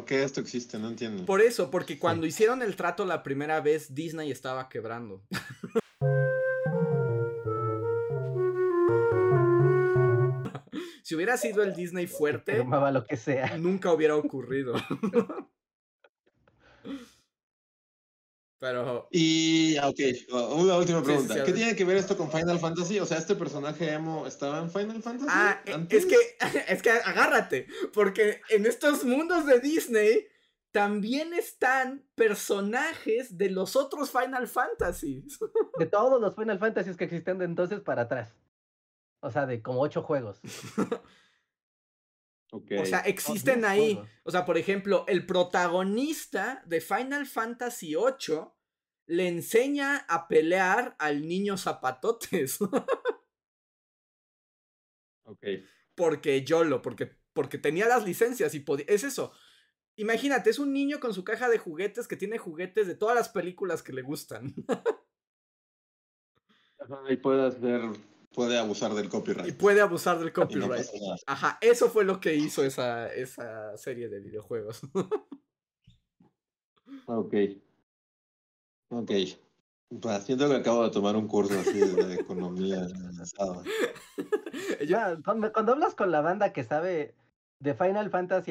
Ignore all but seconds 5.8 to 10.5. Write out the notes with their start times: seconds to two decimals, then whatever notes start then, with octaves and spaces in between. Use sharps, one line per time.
6.01 C#3 C5
6.66 D#3
6.72 F3 A#4
6.82 D#3
6.91 C#3
7.00 C3
7.09 A#2
7.45 A2 A4
7.57 A#2
7.68 A2
7.81 A#4
8.10 C#3
8.16 C3
8.34 F#4
8.53 F#4
8.70 F4
8.88 A#2 A#4
9.12 A2 F#4
9.31 C#3
9.36 C3 F4
9.59 C#3 F#4
9.95 C3
10.09 A#2
10.20 C3